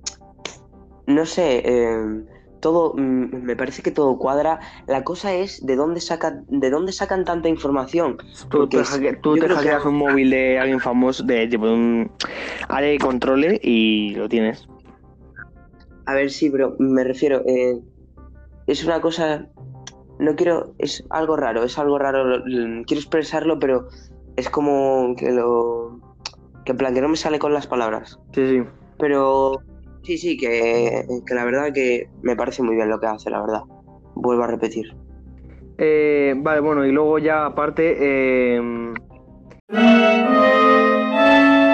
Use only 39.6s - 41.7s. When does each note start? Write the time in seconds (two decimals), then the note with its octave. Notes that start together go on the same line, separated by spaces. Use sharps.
39.72 G#3 A#3 E5 F#5
40.25 A3 C4 D#5
41.16 C#4 E5 A5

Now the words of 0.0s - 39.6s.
no sé, eh, todo, mm, me parece que todo cuadra. La cosa es de dónde, saca, de dónde sacan tanta información. Tú, Porque te, es- hacke- tú te que- hackeas un móvil de alguien famoso, de tipo de un área de controle y lo tienes. A ver, sí, pero me refiero, eh, es una cosa, no quiero, es algo raro, es algo raro, quiero expresarlo, pero es como que lo, que en plan, que no me sale con las palabras. Sí, sí. Pero sí, sí, que, que la verdad que me parece muy bien lo que hace, la verdad. Vuelvo a repetir. Eh, vale, bueno, y luego ya aparte, eh,